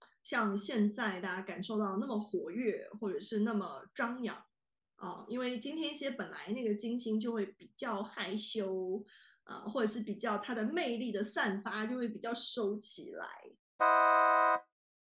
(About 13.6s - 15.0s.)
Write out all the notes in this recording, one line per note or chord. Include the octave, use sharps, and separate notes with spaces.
E4 C5 D#5 F#5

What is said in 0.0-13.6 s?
像现在大家感受到那么活跃，或者是那么张扬。啊，因为今天蝎本来那个金星就会比较害羞，啊，或者是比较它的魅力的散发就会比较收起来，